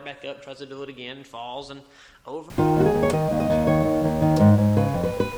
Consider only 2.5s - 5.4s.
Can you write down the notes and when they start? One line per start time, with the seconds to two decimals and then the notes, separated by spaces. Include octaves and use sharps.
2.58 D#3 F4
2.77 D#2 F#4
2.85 G#4
2.94 D#2
3.03 C#5
3.13 D#3 D#5
3.31 D#2
3.40 D#5
3.50 D#2
3.67 D#3 C#5
3.85 D#2
4.04 D#2
4.21 D#3
4.40 G#2
4.58 G#2
4.77 C#3 B4
4.94 F2
5.03 B4
5.20 B4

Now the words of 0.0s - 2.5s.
back up, tries to do it again, and falls and over